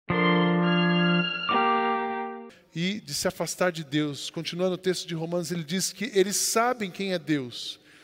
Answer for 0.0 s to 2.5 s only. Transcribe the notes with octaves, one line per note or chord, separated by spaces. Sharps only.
D3 F3 D4 A#4 C6
F6 G#6
A#3 G4 D6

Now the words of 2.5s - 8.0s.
e de se afastar de Deus. Continuando o texto de Romanos, ele diz que eles sabem quem é Deus,